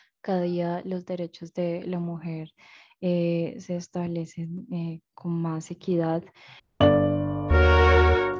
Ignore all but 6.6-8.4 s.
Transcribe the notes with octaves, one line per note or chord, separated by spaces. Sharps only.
G1 D5 F#7
D#2 F#4 A#4 C#5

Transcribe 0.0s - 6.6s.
cada día los derechos de la mujer eh, se establecen eh, con más equidad.